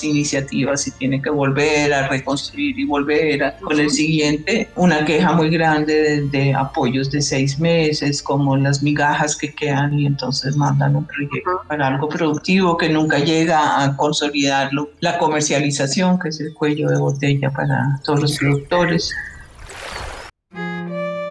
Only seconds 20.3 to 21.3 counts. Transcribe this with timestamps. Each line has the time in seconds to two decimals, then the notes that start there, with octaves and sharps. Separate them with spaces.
20.52 F3 G#4
20.90 D5